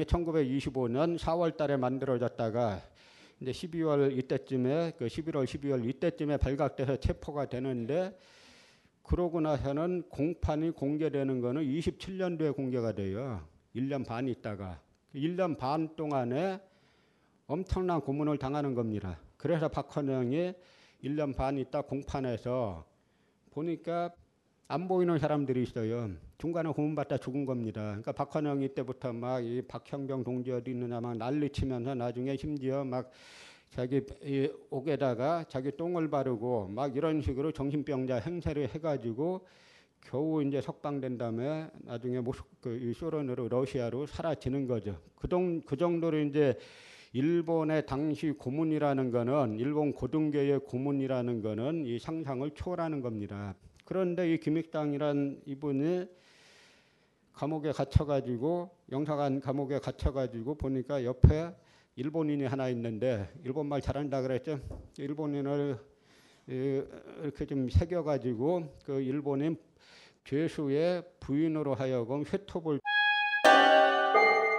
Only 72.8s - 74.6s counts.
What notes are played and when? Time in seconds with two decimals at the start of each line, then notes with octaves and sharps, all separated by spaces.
72.85 G#5
73.45 C#4 G4 D#5 F#5
74.14 A4 E5 G#5 C7